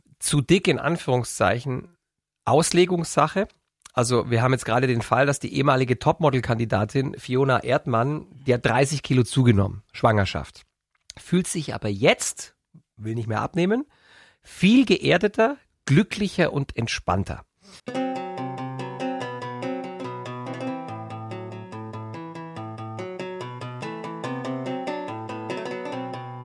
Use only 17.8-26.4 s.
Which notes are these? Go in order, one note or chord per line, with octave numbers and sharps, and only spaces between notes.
B3
F#3 C4
F#3
C3
C3
F#3 B3
F#3 C4
B2 B3
B2 B3
F#3 C4
F#3
C4
B2 B3
B2
E3 C4
B3
C4
E3
A2
A2
F#3
F#3
A2
A2
E3
E3
A2
A2
F#3
F#3
B2
B2
E3 A3
E3
C3 B3
C3
F#3 C4
F#3 D4
A2
A2 B3
F#3 B3
A3
B3
F#3
D4
B2 C4
B2